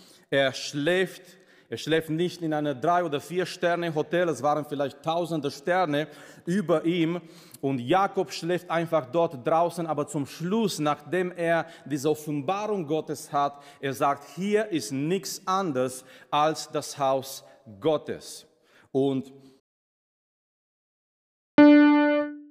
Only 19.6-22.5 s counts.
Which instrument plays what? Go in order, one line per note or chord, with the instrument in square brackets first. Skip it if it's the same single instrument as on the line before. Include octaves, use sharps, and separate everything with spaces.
[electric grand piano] D4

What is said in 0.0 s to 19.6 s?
er schläft er schläft nicht in einem drei oder vier Sterne Hotel, es waren vielleicht tausende Sterne über ihm. Und Jakob schläft einfach dort draußen, aber zum Schluss, nachdem er diese Offenbarung Gottes hat, er sagt, hier ist nichts anderes als das Haus Gottes. Und